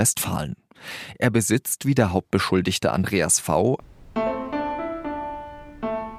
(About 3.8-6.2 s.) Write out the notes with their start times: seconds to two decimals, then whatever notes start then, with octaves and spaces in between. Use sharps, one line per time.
4.16 A3
4.26 C4
4.53 D4
4.79 E4
5.04 D4
5.83 A3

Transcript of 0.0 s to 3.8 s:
Westfalen. Er besitzt wie der Hauptbeschuldigte Andreas V.